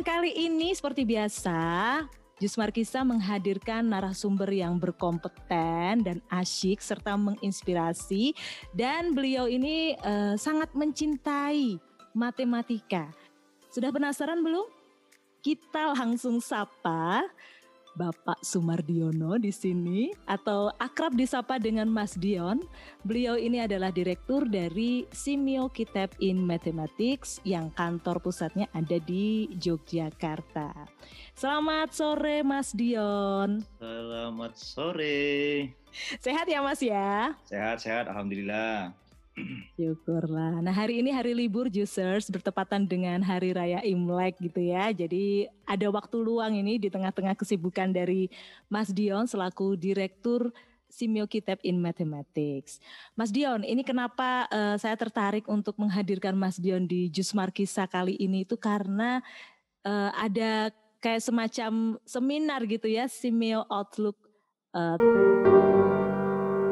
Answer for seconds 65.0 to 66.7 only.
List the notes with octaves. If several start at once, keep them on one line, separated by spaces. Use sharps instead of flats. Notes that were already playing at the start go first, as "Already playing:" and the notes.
Already playing: A#3 A#4
G3
G1 G4
G1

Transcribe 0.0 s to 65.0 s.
kali ini seperti biasa Jus Markisa menghadirkan narasumber yang berkompeten dan asyik serta menginspirasi dan beliau ini uh, sangat mencintai matematika. Sudah penasaran belum? Kita langsung sapa Bapak Sumardiono di sini atau akrab disapa dengan Mas Dion. Beliau ini adalah direktur dari Simio Kitab in Mathematics yang kantor pusatnya ada di Yogyakarta. Selamat sore Mas Dion. Selamat sore. Sehat ya Mas ya? Sehat, sehat. Alhamdulillah. Syukurlah. Nah hari ini hari libur Juicers bertepatan dengan Hari Raya Imlek gitu ya. Jadi ada waktu luang ini di tengah-tengah kesibukan dari Mas Dion selaku Direktur Simio Kitab in Mathematics. Mas Dion, ini kenapa uh, saya tertarik untuk menghadirkan Mas Dion di Jus Markisa kali ini itu karena uh, ada kayak semacam seminar gitu ya, Simio Outlook uh,